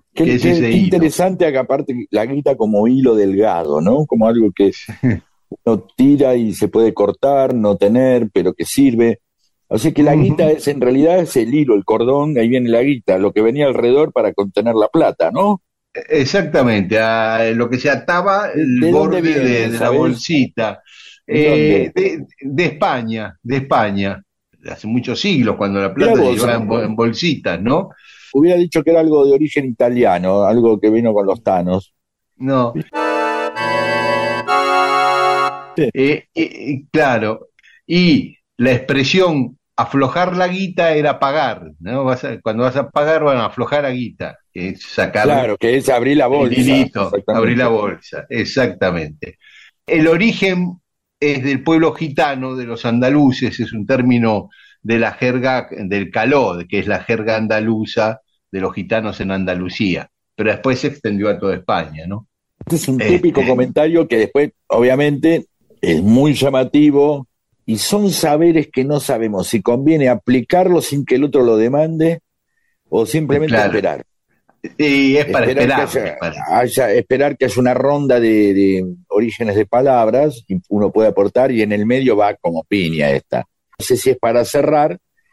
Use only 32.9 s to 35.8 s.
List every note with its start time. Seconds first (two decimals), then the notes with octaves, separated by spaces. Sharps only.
32.94 A#3 D#4 A4 B4 D5 A5
33.56 E2 A#2 C#5 A5 B5 G6
34.47 C#3 F#4 G#4 C#6 E6 F6